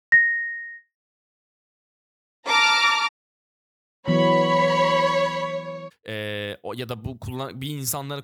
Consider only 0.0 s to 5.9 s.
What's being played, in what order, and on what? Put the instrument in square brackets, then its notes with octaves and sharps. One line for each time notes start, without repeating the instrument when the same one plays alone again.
[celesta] A#6
[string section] A5 A#5 D6 F6 A#6
[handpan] E3 F#3 B3 [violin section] C#5 [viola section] B5